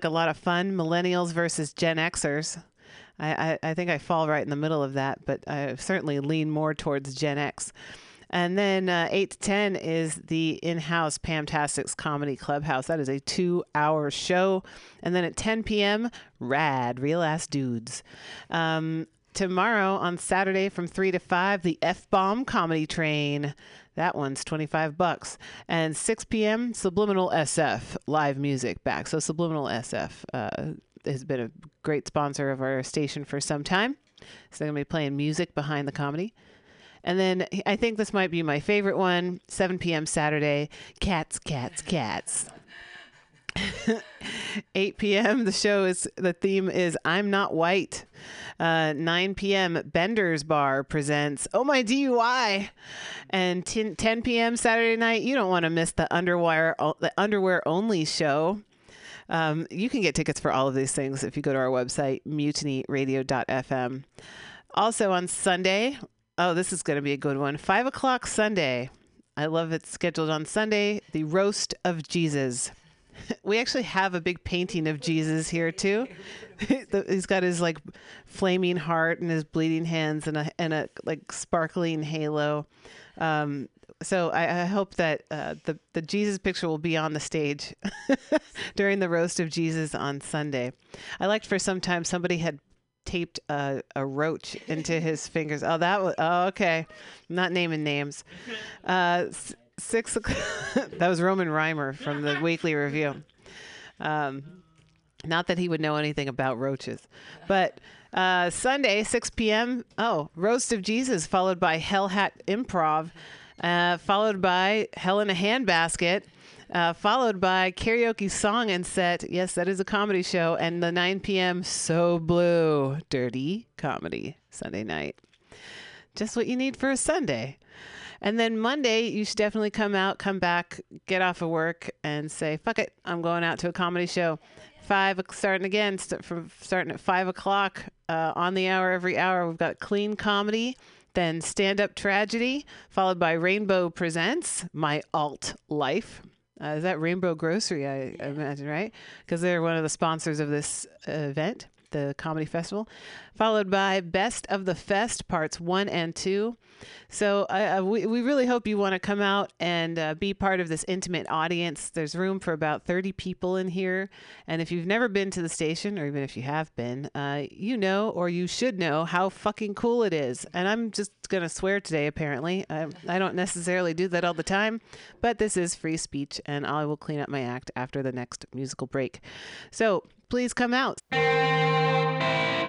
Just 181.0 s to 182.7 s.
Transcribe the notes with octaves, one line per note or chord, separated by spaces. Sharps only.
D#3 C4
E4 C5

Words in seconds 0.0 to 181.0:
a lot of fun. Millennials versus Gen Xers. I, I think I fall right in the middle of that, but I certainly lean more towards Gen X. And then uh, 8 to 10 is the in house Pamtastics Comedy Clubhouse. That is a two hour show. And then at 10 p.m., Rad, Real Ass Dudes. Um, tomorrow on Saturday from 3 to 5, the F Bomb Comedy Train. That one's 25 bucks. And 6 p.m., Subliminal SF, live music back. So Subliminal SF uh, has been a great sponsor of our station for some time. So they're going to be playing music behind the comedy. And then I think this might be my favorite one 7 p.m. Saturday Cats, Cats, Cats. 8 p.m. The show is the theme is I'm not white. Uh, 9 p.m. Bender's Bar presents Oh My DUI, and 10, 10 p.m. Saturday night. You don't want to miss the underwear the underwear only show. Um, you can get tickets for all of these things if you go to our website mutinyradio.fm. Also on Sunday, oh, this is going to be a good one. Five o'clock Sunday. I love it scheduled on Sunday. The roast of Jesus. We actually have a big painting of Jesus here too. He's got his like flaming heart and his bleeding hands and a and a like sparkling halo. Um, so I, I hope that uh, the the Jesus picture will be on the stage during the roast of Jesus on Sunday. I liked for some time somebody had taped a, a roach into his fingers. Oh, that was oh okay. I'm not naming names. Uh, s- six o'clock. that was Roman Reimer from the Weekly Review. Um, not that he would know anything about roaches, but uh, Sunday, 6 p.m. Oh, roast of Jesus, followed by Hell Hat Improv, uh, followed by Hell in a Handbasket. Uh, followed by karaoke song and set. Yes, that is a comedy show. And the 9 p.m. So Blue Dirty Comedy Sunday night. Just what you need for a Sunday. And then Monday, you should definitely come out, come back, get off of work, and say, "Fuck it, I'm going out to a comedy show." Five starting again, st- from starting at five o'clock uh, on the hour every hour. We've got clean comedy, then stand up tragedy, followed by Rainbow Presents My Alt Life. Uh, is that Rainbow Grocery? I, I imagine, right? Because they're one of the sponsors of this uh, event, the comedy festival. Followed by Best of the Fest parts one and two. So uh, we we really hope you want to come out and uh, be part of this intimate audience. There's room for about 30 people in here, and if you've never been to the station, or even if you have been, uh, you know or you should know how fucking cool it is. And I'm just gonna swear today. Apparently, I, I don't necessarily do that all the time, but this is free speech, and I will clean up my act after the next musical break. So please come out,